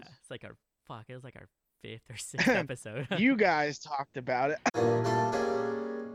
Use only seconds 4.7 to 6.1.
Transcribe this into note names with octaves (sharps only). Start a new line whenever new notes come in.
G2 A#2 D#3 E3
G3 A3 F4 A4
G3 G#3 A#3 C#4